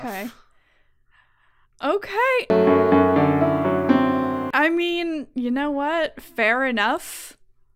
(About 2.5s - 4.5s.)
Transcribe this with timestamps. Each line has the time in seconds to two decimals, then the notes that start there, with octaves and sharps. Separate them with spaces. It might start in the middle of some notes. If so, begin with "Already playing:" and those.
Already playing: F#2 F#3 A3
2.67 F#2
2.92 F#2
3.16 D3
3.41 E4
3.65 F#3
3.89 C4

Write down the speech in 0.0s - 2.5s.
Okay. Okay.